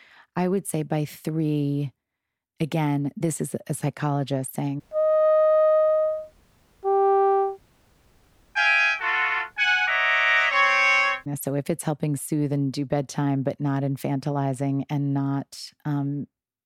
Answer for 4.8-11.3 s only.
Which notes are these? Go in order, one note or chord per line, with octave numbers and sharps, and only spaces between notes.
D#5
G4
E5 F5 G5 G#5
F4 F#4 A4
F#5 G#5
C#5 D#5 E5 F#5 A#5 D6
C4 C#5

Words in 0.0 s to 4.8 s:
I would say by three, again, this is a psychologist saying